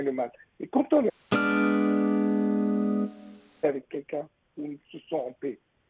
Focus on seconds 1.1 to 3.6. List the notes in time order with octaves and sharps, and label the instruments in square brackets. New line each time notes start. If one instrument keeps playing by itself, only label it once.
[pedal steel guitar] G#3 B3 D4 D5 F6